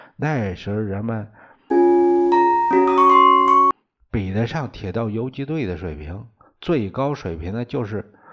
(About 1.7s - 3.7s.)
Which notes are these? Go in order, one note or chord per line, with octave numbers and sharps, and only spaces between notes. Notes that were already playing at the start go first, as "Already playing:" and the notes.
Already playing: C#4 F4 G#4 G#5
A#5
C#4 F#4
D#6
C#6
C6
C#6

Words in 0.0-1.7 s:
那时候人们